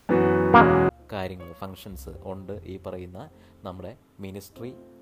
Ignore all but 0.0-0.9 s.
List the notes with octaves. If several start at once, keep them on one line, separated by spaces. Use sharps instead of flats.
F#2 E3 B3 F#4 B4
E2 B2 G#3 A#3 C#4 F#4